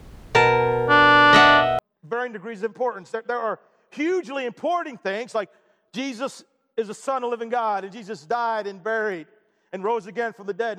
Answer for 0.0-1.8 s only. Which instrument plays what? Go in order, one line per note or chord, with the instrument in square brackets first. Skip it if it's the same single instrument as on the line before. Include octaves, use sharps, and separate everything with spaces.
[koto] B2 A#4 A5
[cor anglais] D4
[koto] D#5 E5 F#5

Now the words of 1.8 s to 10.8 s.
varying degrees of importance. There, there are hugely important things like Jesus is the Son of living God and Jesus died and buried and rose again from the dead